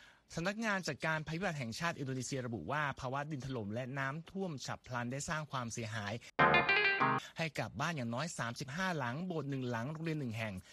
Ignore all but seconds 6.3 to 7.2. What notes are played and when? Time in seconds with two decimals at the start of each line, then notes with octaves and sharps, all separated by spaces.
6.39 D#2 D3 F3 G#3 C4
6.54 F4
6.69 G4
6.76 G#4
6.85 G4
7.00 C3 D#3 G#3